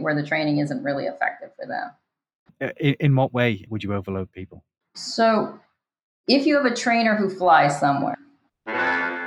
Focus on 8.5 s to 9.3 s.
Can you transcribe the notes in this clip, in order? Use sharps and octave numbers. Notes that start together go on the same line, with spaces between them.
A2
B2
F2